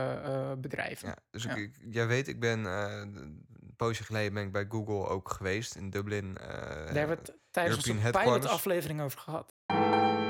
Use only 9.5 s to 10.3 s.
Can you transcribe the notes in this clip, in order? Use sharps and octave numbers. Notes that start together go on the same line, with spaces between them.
G#2 E3 A3 G5
G5